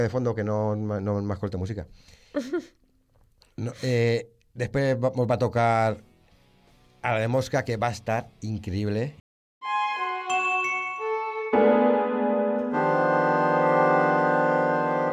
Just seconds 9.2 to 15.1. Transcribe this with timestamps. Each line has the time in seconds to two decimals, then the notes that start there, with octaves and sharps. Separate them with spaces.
9.63 G#5 C6
9.99 F#4
10.30 C#6 E7
10.64 C#7
11.00 A4
11.53 G#3 A3 B3 D4 G#4 A#4
12.73 D#3 F3 B3 D4 G4 C5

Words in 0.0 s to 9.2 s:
de fondo que no, no m'escolta música. No, eh, després va, va tocar a la de Mosca, que va estar increïble,